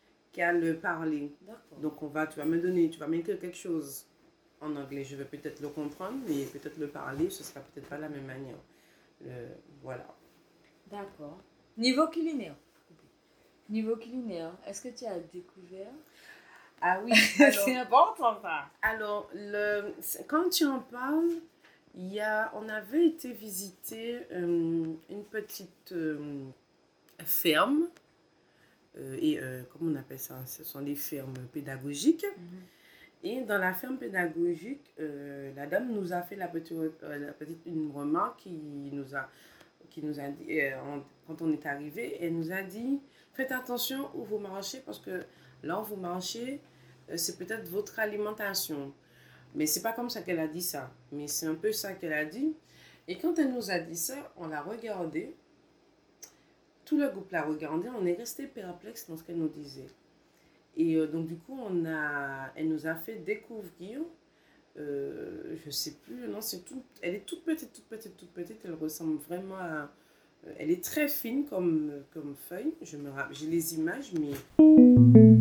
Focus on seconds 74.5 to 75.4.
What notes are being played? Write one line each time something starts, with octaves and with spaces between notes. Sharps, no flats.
D#4
B3
A#2
A3